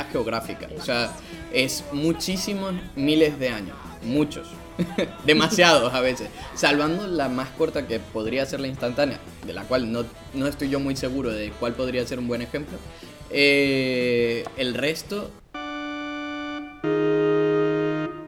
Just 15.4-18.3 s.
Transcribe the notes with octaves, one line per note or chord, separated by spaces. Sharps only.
D4 F#5 D6
D#3 D#4 F4 G#4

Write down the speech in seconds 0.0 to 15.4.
geográfica. O sea, es muchísimos miles de años, muchos, demasiados a veces. Salvando la más corta que podría ser la instantánea, de la cual no, no estoy yo muy seguro de cuál podría ser un buen ejemplo. eh, el resto